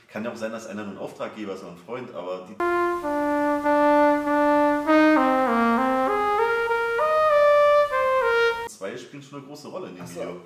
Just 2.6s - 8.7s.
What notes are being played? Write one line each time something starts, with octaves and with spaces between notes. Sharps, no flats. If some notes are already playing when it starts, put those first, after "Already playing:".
Already playing: F4
D4
D4
D4
D#4
C4
A#3
C4
G#4
A#4
A#4
D#5
D5
C5
A#4